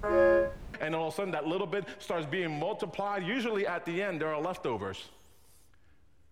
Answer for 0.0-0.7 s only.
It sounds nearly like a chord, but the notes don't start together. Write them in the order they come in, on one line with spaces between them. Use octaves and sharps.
G#3 F4 C#5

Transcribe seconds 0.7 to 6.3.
and all of a sudden that little bit starts being multiplied, usually at the end there are leftovers.